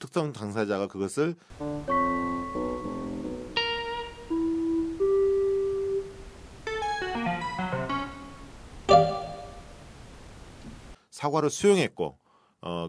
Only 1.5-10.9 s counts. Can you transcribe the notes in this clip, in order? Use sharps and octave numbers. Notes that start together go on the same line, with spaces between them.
D3
F2 C#5 C#6 B6
B1
F1
B1
A#4
E4
G4
A4
G#5
F#4
A#3
F3
B5
F#3
C3
C#4
G4 D5 F5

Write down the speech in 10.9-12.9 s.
사과로 수용했고 어